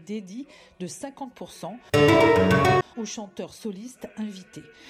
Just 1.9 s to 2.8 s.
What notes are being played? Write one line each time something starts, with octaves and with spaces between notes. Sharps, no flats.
D3
E4
A#4
F#2
C#3
F#4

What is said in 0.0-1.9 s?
dédit de 50%